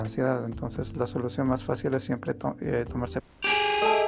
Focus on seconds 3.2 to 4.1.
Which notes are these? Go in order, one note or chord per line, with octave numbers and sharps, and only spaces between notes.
G4 G#4
A4 D#5 E5 A5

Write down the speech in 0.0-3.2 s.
ansiedad. Entonces la solución más fácil es siempre tomarse